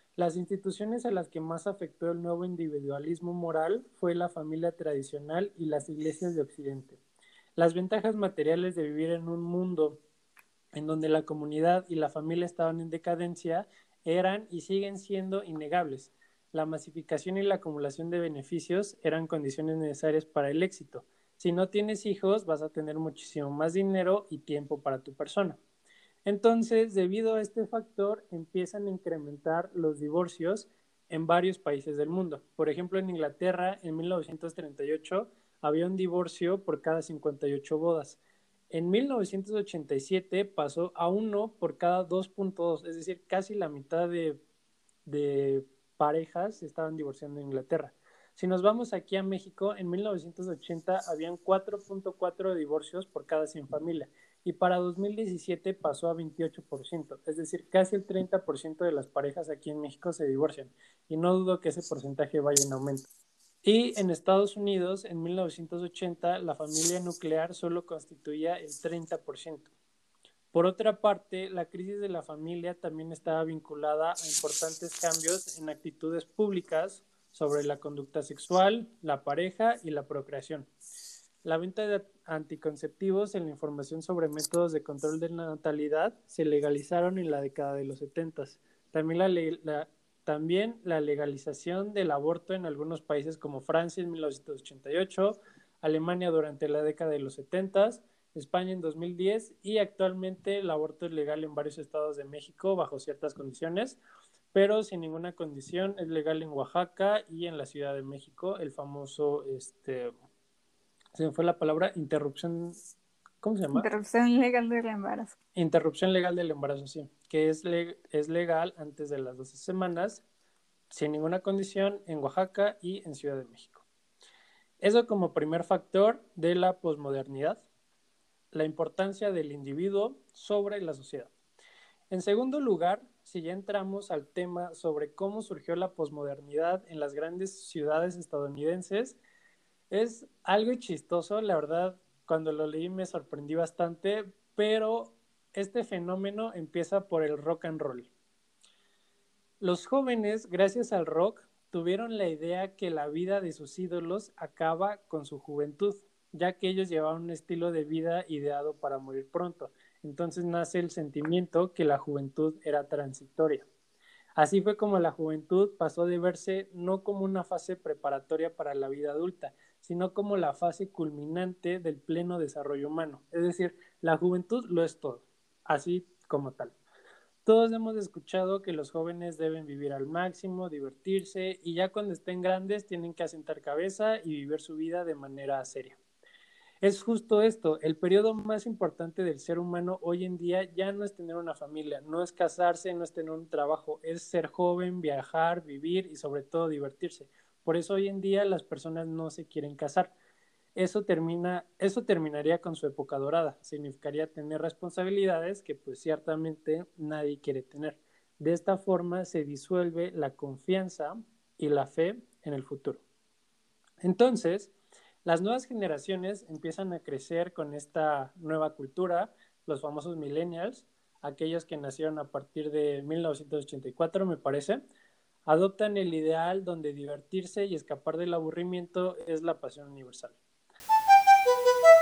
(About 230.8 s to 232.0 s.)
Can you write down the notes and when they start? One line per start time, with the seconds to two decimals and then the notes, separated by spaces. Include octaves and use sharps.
230.89 A5
231.08 G5
231.27 G5
231.46 B4
231.64 B4
231.83 E5